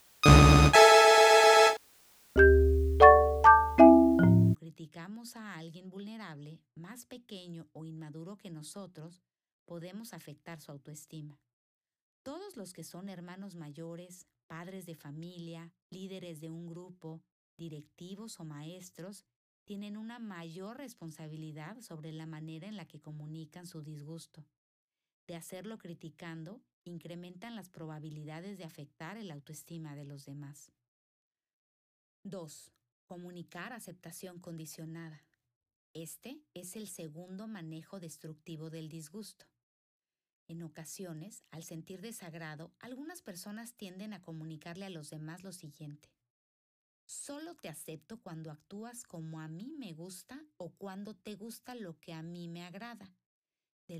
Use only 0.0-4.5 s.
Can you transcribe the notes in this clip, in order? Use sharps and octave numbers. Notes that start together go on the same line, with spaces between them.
C#2 D3 D#6
A4 E5 G#5
D2 G4 G6
A4 D5 F#5 C#6 A6
A5 D6 G6
C4 E4 E5 G#5
A2 F3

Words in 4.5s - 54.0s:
criticamos a alguien vulnerable, más pequeño o inmaduro que nosotros, podemos afectar su autoestima. Todos los que son hermanos mayores, padres de familia, líderes de un grupo, directivos o maestros, tienen una mayor responsabilidad sobre la manera en la que comunican su disgusto. De hacerlo criticando, incrementan las probabilidades de afectar el autoestima de los demás. 2. Comunicar aceptación condicionada. Este es el segundo manejo destructivo del disgusto. En ocasiones, al sentir desagrado, algunas personas tienden a comunicarle a los demás lo siguiente. Solo te acepto cuando actúas como a mí me gusta o cuando te gusta lo que a mí me agrada. De